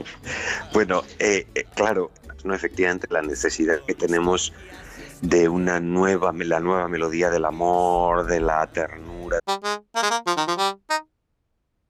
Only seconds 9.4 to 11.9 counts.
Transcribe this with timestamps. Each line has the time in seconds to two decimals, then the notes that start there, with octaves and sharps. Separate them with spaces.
9.48 G3
9.64 G#3
9.96 A#3
10.03 G#3
10.11 A#3
10.27 F3
10.37 D#3
10.48 F3
10.58 G3
10.90 D#4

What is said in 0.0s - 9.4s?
bueno, eh, eh, claro, no efectivamente la necesidad que tenemos de una nueva, la nueva melodía del amor, de la ternura,